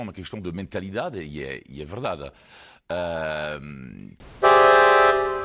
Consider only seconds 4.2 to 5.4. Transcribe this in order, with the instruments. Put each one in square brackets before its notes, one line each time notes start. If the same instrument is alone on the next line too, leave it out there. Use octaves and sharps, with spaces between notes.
[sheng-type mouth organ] G4 G#4 C5 D5 E5